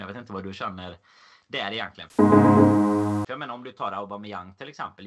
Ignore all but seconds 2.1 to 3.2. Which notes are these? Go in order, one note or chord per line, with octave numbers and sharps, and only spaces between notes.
G#2 G#3
G#2 G#3
G#2 G#3
G#2 G#3